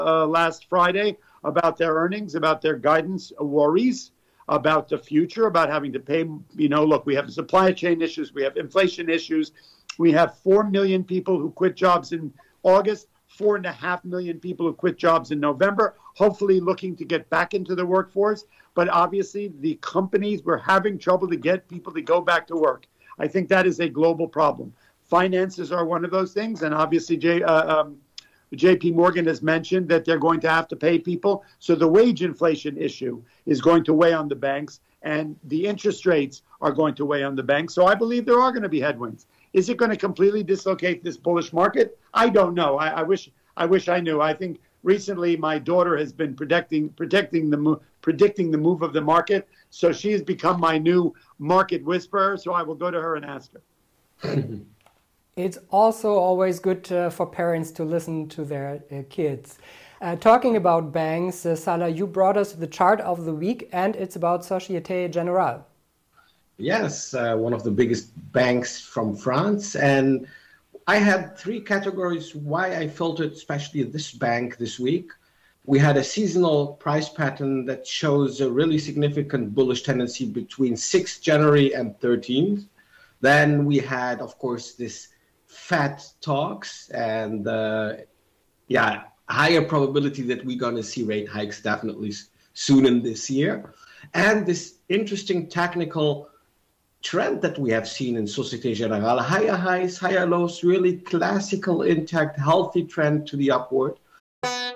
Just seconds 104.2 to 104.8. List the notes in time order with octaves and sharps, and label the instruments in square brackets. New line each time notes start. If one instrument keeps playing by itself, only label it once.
[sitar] B3